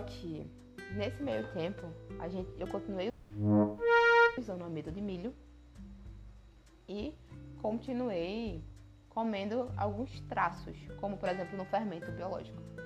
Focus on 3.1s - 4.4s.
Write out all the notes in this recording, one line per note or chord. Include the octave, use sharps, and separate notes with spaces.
G#2
A#4